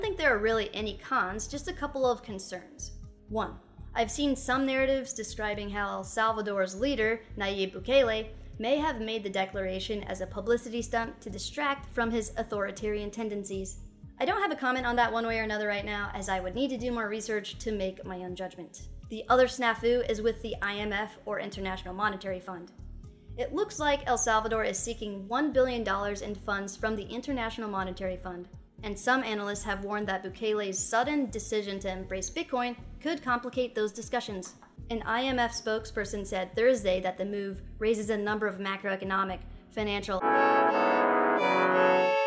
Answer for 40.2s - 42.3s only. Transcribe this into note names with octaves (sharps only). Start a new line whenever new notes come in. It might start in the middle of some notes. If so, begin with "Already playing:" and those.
Already playing: C#2 B2 A3 C#4 E4
A4 C#5
A1 G#2 G#3 B3 E4 A4 C#5
E2 C#3 F#3 B4 D5
A4 C#5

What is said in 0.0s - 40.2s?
think there are really any cons, just a couple of concerns. One, I've seen some narratives describing how El Salvador's leader, Nayib Bukele, may have made the declaration as a publicity stunt to distract from his authoritarian tendencies. I don't have a comment on that one way or another right now, as I would need to do more research to make my own judgment. The other snafu is with the IMF or International Monetary Fund. It looks like El Salvador is seeking $1 billion in funds from the International Monetary Fund, and some analysts have warned that Bukele's sudden decision to embrace Bitcoin could complicate those discussions. An IMF spokesperson said Thursday that the move raises a number of macroeconomic, financial,